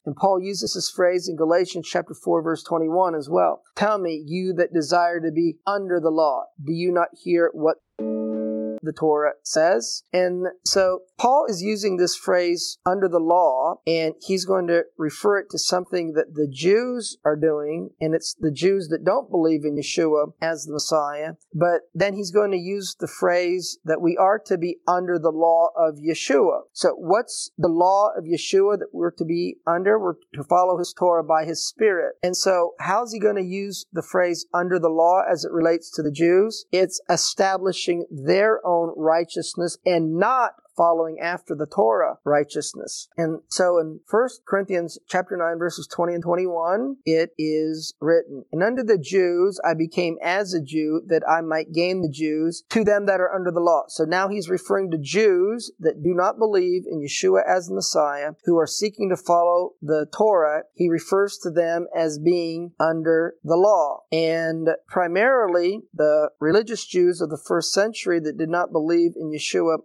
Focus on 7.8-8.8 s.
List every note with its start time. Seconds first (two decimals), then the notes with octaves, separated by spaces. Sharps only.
7.99 A3 D#4 A4 C#5
8.31 A3 D#4 A4 C#5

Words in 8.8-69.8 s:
the Torah says? And so Paul is using this phrase under the law, and he's going to refer it to something that the Jews are doing, and it's the Jews that don't believe in Yeshua as the Messiah. But then he's he's going to use the phrase that we are to be under the law of Yeshua. So what's the law of Yeshua that we're to be under? We're to follow his Torah by his spirit. And so how's he going to use the phrase under the law as it relates to the Jews? It's establishing their own righteousness and not following after the Torah righteousness. And so in 1 Corinthians chapter 9 verses 20 and 21, it is written, And unto the Jews I became as a Jew that I might gain the Jews to them that are under the law. So now he's referring to Jews that do not believe in Yeshua as the Messiah, who are seeking to follow the Torah. He refers to them as being under the law. And primarily the religious Jews of the first century that did not believe in Yeshua